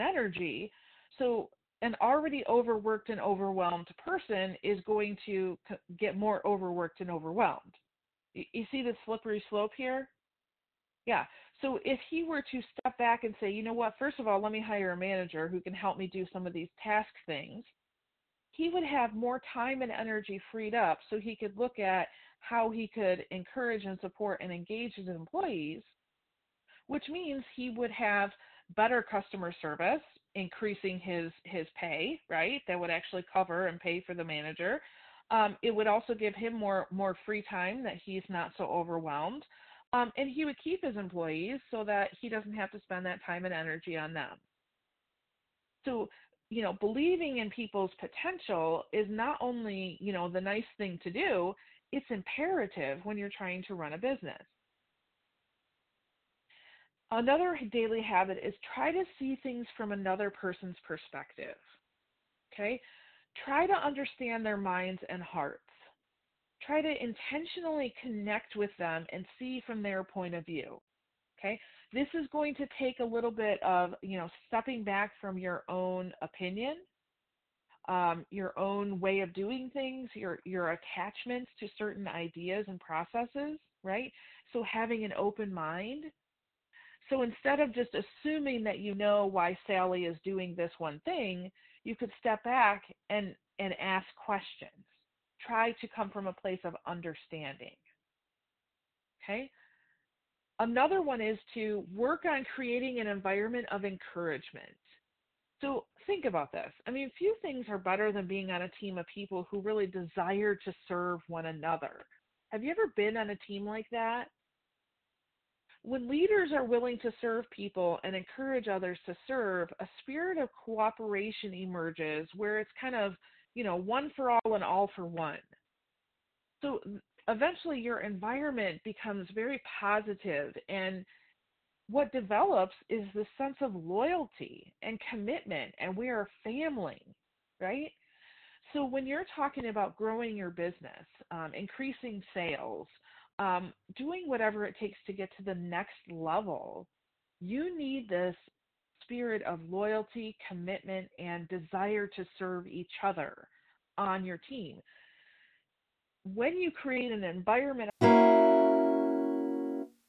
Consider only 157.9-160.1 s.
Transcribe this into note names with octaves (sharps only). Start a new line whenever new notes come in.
A#3 C#4 E4 F#4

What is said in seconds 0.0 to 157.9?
energy, so an already overworked and overwhelmed person is going to get more overworked and overwhelmed. You see the slippery slope here? Yeah. So if he were to step back and say, you know what, first of all, let me hire a manager who can help me do some of these task things, he would have more time and energy freed up so he could look at how he could encourage and support and engage his employees, which means he would have better customer service, increasing his his pay, right? That would actually cover and pay for the manager. Um, it would also give him more more free time that he's not so overwhelmed. Um, and he would keep his employees so that he doesn't have to spend that time and energy on them. So, you know, believing in people's potential is not only, you know, the nice thing to do, it's imperative when you're trying to run a business. Another daily habit is try to see things from another person's perspective. Okay? Try to understand their minds and hearts. Try to intentionally connect with them and see from their point of view. Okay? This is going to take a little bit of, you know, stepping back from your own opinion, um, your own way of doing things, your your attachments to certain ideas and processes, right? So having an open mind so instead of just assuming that you know why Sally is doing this one thing, you could step back and, and ask questions. Try to come from a place of understanding. Okay? Another one is to work on creating an environment of encouragement. So think about this. I mean, few things are better than being on a team of people who really desire to serve one another. Have you ever been on a team like that? When leaders are willing to serve people and encourage others to serve, a spirit of cooperation emerges where it's kind of, you know, one for all and all for one. So eventually your environment becomes very positive and what develops is the sense of loyalty and commitment and we are family, right? So when you're talking about growing your business, um, increasing sales, um, doing whatever it takes to get to the next level, you need this spirit of loyalty, commitment, and desire to serve each other on your team. When you create an environment